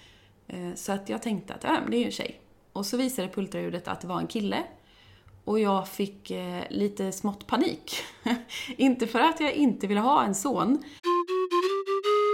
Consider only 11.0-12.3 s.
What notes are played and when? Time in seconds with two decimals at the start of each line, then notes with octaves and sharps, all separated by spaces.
11.04 F4
11.28 F#4
11.51 F4
11.62 F#4
11.68 G4
11.86 G4
12.03 G#4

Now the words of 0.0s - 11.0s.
Eh, Så att jag tänkte att men det är ju en tjej. Och så visade på ultraljudet att det var en kille. Och jag fick eh, lite smått panik. inte för att jag inte ville ha en son,